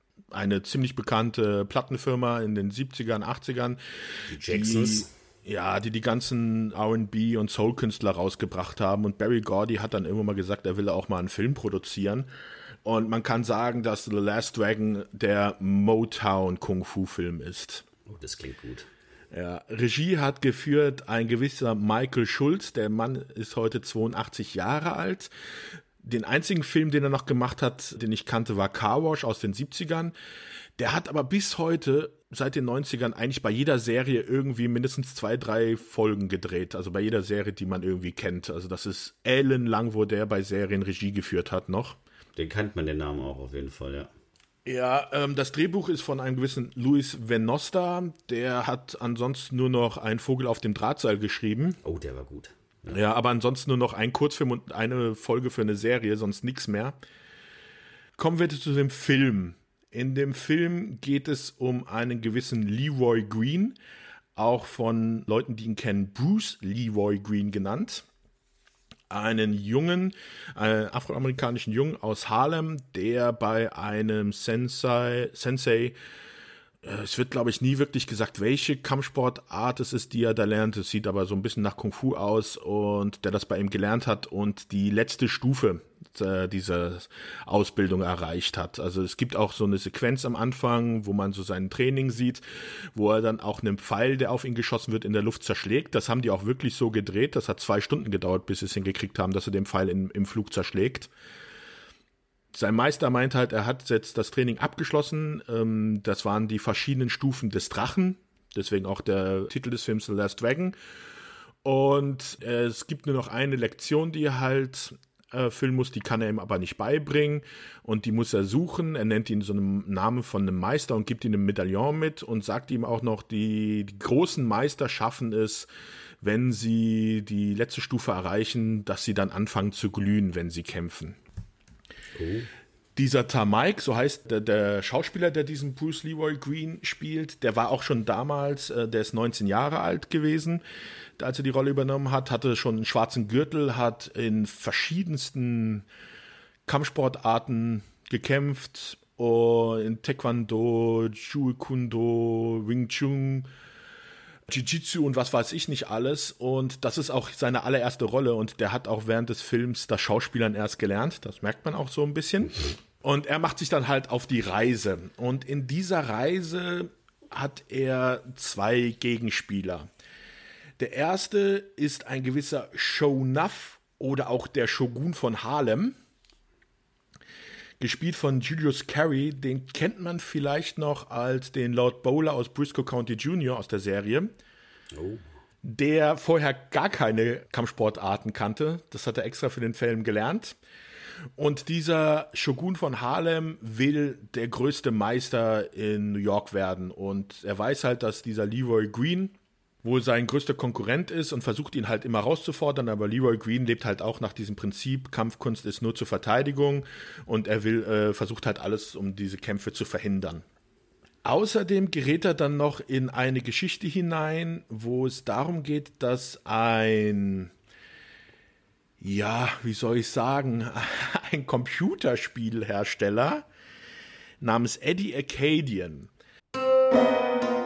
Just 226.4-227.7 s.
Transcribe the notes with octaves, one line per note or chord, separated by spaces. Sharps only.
C4
A#3 B3 D#5
F4